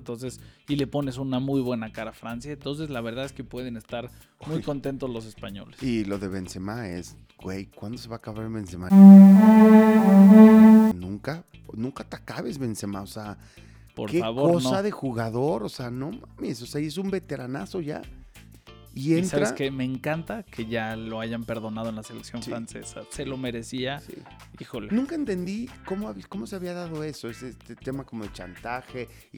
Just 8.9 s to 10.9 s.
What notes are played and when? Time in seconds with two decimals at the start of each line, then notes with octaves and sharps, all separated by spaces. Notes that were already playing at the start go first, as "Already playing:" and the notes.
Already playing: G3
9.41 A3
10.00 G3
10.31 A3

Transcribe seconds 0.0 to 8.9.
Entonces, y le pones una muy buena cara a Francia. Entonces, la verdad es que pueden estar muy Uy. contentos los españoles. Y lo de Benzema es, güey, ¿cuándo se va a acabar Benzema?